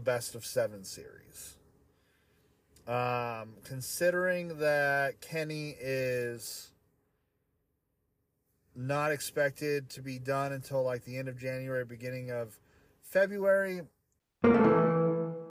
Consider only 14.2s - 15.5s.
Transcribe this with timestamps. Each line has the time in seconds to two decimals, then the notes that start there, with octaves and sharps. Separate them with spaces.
14.44 A#3
14.54 A3
14.64 E3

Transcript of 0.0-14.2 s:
best of seven series. Um, considering that Kenny is not expected to be done until like the end of January, beginning of February.